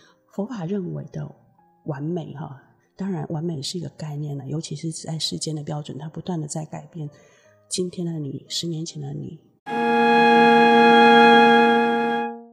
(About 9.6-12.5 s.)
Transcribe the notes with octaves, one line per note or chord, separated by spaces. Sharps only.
A#3 G#5